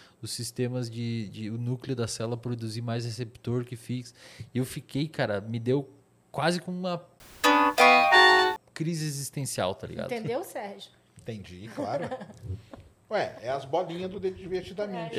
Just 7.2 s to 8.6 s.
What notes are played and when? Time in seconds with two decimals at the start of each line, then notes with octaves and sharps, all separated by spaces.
7.44 B3 C#4 D4
7.78 E3 B3 D#5 F5 G5 C#6
8.12 G#2 F#4 A5 A#5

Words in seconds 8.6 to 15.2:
crise existencial, tá ligado? Entendeu, Sérgio? Entendi, claro. Ué, é as bolinhas do divertidamente.